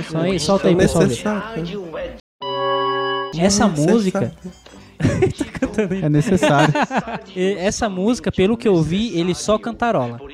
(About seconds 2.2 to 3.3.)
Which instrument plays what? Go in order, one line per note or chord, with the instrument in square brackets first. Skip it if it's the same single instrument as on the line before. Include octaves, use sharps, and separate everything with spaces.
[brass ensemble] C3 C#4 G4 [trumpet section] C#5 [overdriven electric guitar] B5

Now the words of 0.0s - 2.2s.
Só aí, solta aí, pessoal. ver.